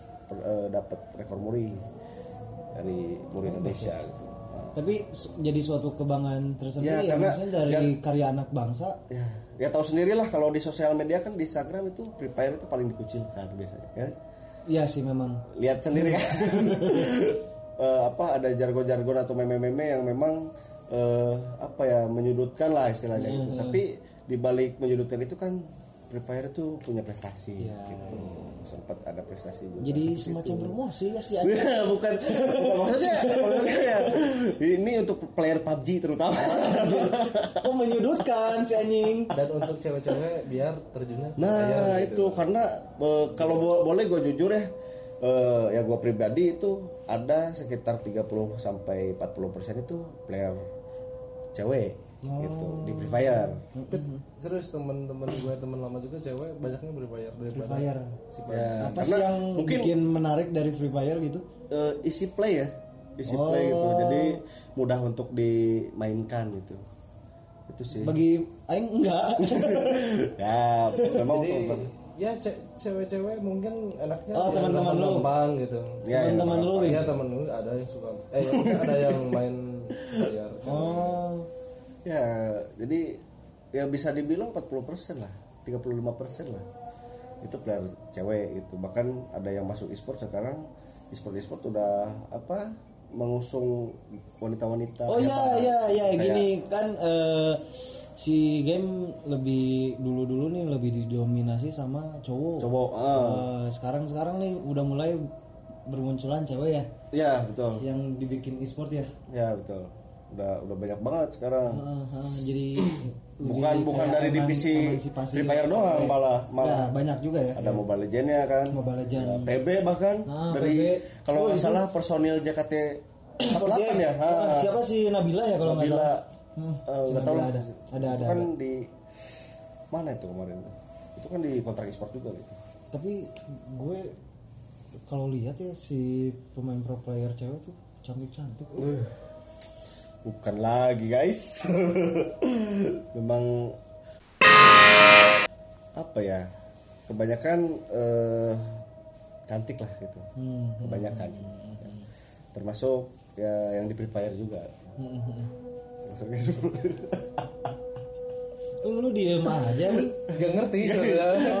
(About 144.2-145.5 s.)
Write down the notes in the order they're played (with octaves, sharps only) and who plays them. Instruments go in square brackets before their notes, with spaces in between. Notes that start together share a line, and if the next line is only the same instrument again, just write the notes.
[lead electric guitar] C5 D#5